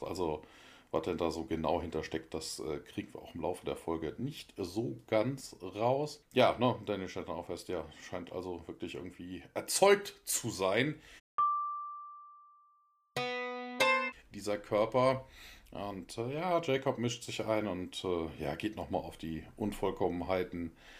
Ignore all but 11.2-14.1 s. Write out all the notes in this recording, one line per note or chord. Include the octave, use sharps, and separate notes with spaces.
D6
B3
B3 C5 A5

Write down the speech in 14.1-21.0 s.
dieser Körper. Und äh, ja, Jacob mischt sich ein und äh, ja, geht nochmal auf die Unvollkommenheiten